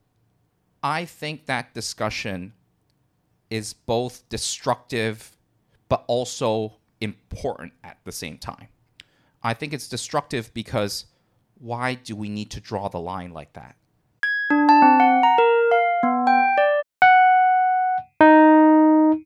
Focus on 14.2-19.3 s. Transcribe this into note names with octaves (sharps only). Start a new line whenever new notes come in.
G#6
D4
A5
C4
F#5
A#5
A#4
F5
B3
G5
D5
F#5
D#4